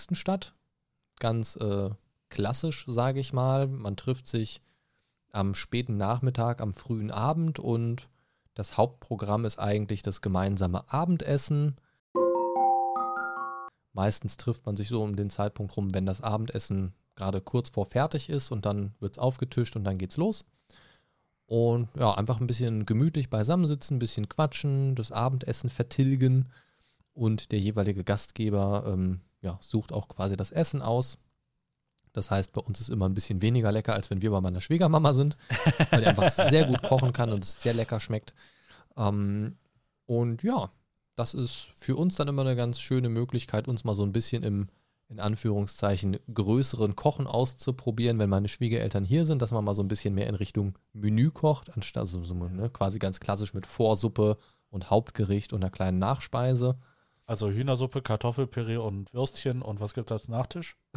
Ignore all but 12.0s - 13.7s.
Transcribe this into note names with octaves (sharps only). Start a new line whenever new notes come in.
F4 C5 C6
A#5
G5
D#6
F6
C#6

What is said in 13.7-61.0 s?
Meistens trifft man sich so um den Zeitpunkt rum, wenn das Abendessen gerade kurz vor fertig ist und dann wird es aufgetischt und dann geht's los. Und ja, einfach ein bisschen gemütlich beisammensitzen, ein bisschen quatschen, das Abendessen vertilgen und der jeweilige Gastgeber ähm, ja, sucht auch quasi das Essen aus. Das heißt, bei uns ist immer ein bisschen weniger lecker, als wenn wir bei meiner Schwiegermama sind, weil die einfach sehr gut kochen kann und es sehr lecker schmeckt. Ähm, und ja, das ist für uns dann immer eine ganz schöne Möglichkeit, uns mal so ein bisschen im, in Anführungszeichen, größeren Kochen auszuprobieren, wenn meine Schwiegereltern hier sind, dass man mal so ein bisschen mehr in Richtung Menü kocht, anstatt also so, ne, quasi ganz klassisch mit Vorsuppe und Hauptgericht und einer kleinen Nachspeise. Also Hühnersuppe, Kartoffelpüree und Würstchen und was gibt es als Nachtisch?